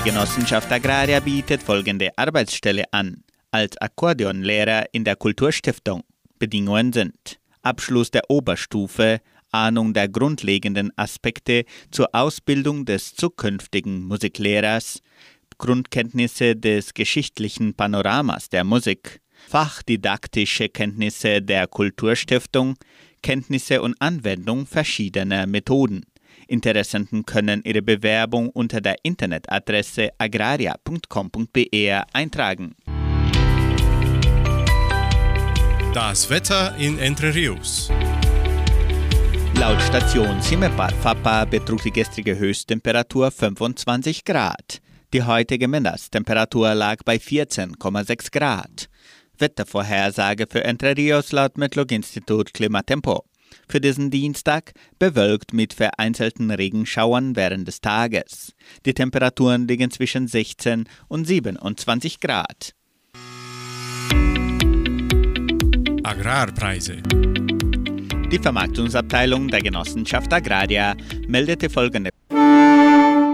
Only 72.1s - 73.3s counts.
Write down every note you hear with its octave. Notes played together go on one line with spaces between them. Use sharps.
D4 A4